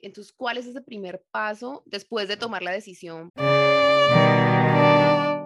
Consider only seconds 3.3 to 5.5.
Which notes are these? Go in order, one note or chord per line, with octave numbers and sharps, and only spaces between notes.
C#3 D5
B2 D#3 G3
D4 D5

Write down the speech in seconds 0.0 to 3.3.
Entonces, ¿cuál es ese primer paso después de tomar la decisión?